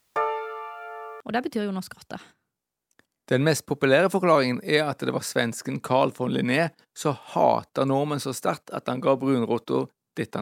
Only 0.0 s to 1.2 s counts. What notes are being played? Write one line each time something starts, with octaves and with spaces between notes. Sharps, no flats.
A4 D5 F5